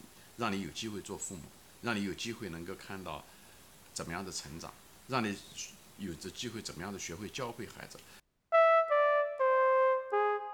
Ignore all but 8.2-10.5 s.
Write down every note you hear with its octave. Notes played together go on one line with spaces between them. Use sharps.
E5
D5
C5
G#4